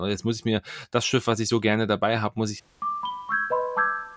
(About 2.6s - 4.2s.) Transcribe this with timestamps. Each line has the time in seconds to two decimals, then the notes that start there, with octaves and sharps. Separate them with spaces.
2.82 D6
3.03 B5 G7
3.29 C#6 E6 G6 G#6
3.50 B4 D#5 B5 C6
3.76 A5 D6 E6 G6 G#6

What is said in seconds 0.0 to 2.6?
Oder jetzt muss ich mir das Schiff, was ich so gerne dabei habe, muss ich